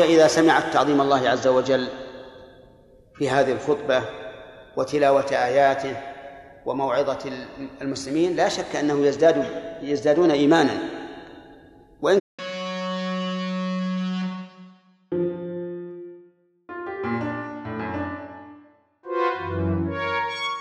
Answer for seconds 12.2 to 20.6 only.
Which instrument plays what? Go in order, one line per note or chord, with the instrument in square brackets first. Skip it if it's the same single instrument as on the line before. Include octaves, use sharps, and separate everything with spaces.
[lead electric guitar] F#3 C#5
[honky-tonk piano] F3
[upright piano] F4
G4
A#2
D4
A2
F#2
D4
[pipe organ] F4 F#4 B4 C5
F#2 E3
A#4 C#5
C#6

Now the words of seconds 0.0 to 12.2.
إذا سمعت تعظيم الله عز وجل في هذه الخطبة وتلاوة آياته وموعظة المسلمين لا شك أنه يزداد يزدادون إيمانا. وإن